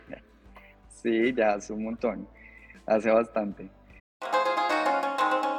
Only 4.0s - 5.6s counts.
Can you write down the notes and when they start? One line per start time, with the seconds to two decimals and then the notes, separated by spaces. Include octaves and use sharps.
4.22 C3 F#3 A#3
4.33 G#4 C5
4.45 F4 G#4
4.57 F4 G#4
4.69 D#3 F#3 A#3 D#4 F#4
4.85 C#4 F4
5.03 C#4
5.18 D#3 G#3 C4
5.31 C4
5.43 C#4